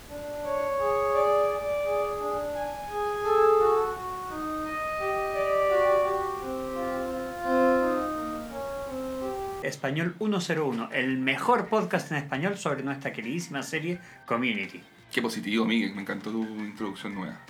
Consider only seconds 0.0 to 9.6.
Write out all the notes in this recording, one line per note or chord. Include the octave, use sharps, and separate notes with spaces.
D4
C#5
G#4
D5
D5
G#4
D4
G#5
G#4
A4
F#4
F#4
D#4
D#5
G4
D5
F#4
G4
C4
F4
F4
C4
D#4
A#3
C#4
C4
G4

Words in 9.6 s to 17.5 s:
Español 101, el mejor podcast en español sobre nuestra queridísima serie Community. Qué positivo, Miguel. Me encantó tu introducción nueva.